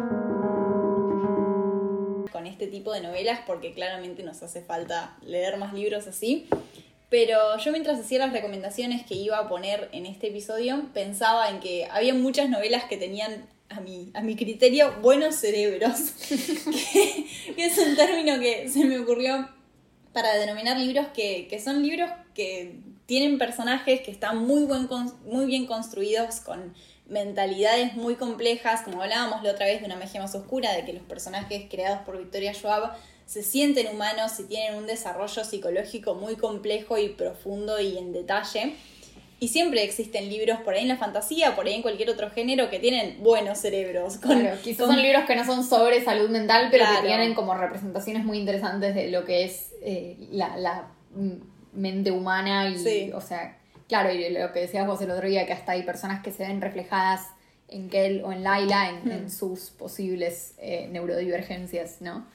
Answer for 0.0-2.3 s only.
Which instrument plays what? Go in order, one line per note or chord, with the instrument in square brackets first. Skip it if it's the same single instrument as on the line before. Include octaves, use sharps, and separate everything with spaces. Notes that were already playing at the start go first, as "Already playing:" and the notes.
Already playing: [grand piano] A#3 B3
G#3
G3
G#3
G3
G#3
G3
G#3
G3
G#3
G3